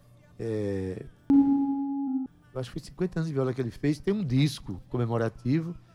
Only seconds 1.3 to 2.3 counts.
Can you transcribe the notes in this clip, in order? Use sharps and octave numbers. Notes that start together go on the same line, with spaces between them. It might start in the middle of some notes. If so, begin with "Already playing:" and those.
Already playing: C#4
C4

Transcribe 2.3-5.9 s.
eu acho que foi 50 anos de viola que ele fez, tem um disco comemorativo